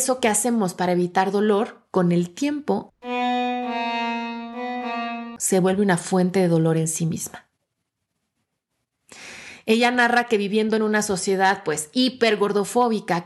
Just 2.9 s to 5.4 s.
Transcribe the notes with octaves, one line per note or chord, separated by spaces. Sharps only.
B3
A#3
B3
A#3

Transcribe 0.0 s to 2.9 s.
eso que hacemos para evitar dolor, con el tiempo